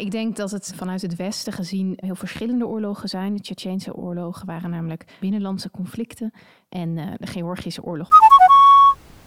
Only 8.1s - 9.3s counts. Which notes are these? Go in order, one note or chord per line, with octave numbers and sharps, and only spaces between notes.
D#6
A5
C#6
F#5
C#6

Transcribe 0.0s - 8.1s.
ik denk dat het vanuit het Westen gezien heel verschillende oorlogen zijn. De Tsjetsjeense oorlogen waren namelijk binnenlandse conflicten. En uh, de Georgische oorlog